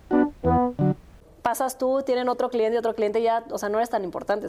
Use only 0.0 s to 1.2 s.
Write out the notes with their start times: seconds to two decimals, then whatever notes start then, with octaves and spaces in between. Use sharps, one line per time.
0.11 B3 D4 F#4
0.45 E2 B3
0.79 D3 F#3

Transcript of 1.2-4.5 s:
pasas tú, tienen otro cliente y otro cliente ya, o sea, no eres tan importante,